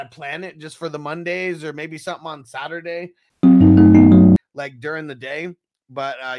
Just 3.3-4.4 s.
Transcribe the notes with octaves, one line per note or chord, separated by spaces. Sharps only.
F#3 C4
G2 D#4
A3 D#4
B3 D#4
F#3